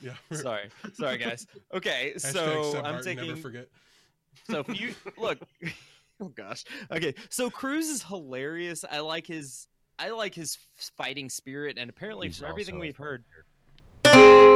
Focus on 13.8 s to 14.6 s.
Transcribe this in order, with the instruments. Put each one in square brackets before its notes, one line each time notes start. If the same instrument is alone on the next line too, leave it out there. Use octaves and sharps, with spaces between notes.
[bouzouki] D4
[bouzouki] C4 [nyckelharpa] G#4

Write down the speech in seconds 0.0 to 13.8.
Yeah. Sorry. Sorry guys. Okay, Hashtag so Seb I'm Martin, taking Never forget. So if you look, oh gosh. Okay, so Kruise is hilarious. I like his, I like his fighting spirit, and apparently He's from everything we've heard,